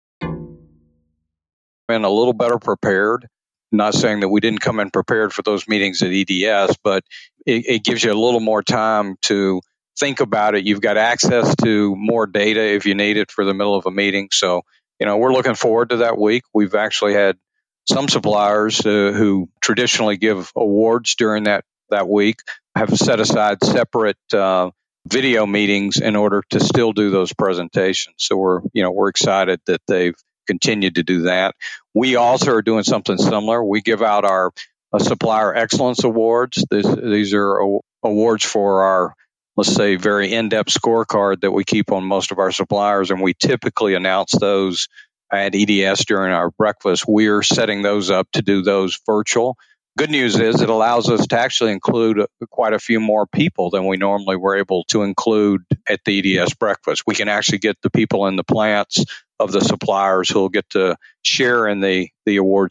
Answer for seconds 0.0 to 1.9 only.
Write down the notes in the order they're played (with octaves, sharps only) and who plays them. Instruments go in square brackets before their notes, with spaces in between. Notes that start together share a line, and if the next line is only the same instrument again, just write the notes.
[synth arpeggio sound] G#1 D#2 E3 D4 F4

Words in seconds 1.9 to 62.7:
in a little better prepared not saying that we didn't come in prepared for those meetings at EDS, but it, it gives you a little more time to think about it. You've got access to more data if you need it for the middle of a meeting. So, you know, we're looking forward to that week. We've actually had some suppliers uh, who traditionally give awards during that, that week have set aside separate uh, video meetings in order to still do those presentations. So we're, you know, we're excited that they've continued to do that. We also are doing something similar. We give out our uh, supplier excellence awards. This, these are awards for our let's say very in-depth scorecard that we keep on most of our suppliers and we typically announce those at EDS during our breakfast. We're setting those up to do those virtual. Good news is it allows us to actually include quite a few more people than we normally were able to include at the EDS breakfast. We can actually get the people in the plants of the suppliers who will get to share in the, the award